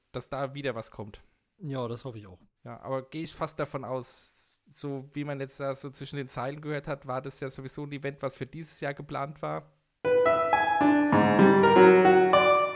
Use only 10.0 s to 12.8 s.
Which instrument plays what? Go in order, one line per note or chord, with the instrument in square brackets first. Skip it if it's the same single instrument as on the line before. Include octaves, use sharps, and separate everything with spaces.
[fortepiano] B4
E5
G#5
D4
G#2
G3
A#4
F#3
F#4
D5